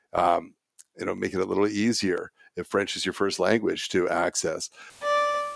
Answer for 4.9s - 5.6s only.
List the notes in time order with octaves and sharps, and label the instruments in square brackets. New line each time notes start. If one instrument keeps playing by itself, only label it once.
[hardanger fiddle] D5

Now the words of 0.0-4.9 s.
Um, you know, make it a little easier if French is your first language to access.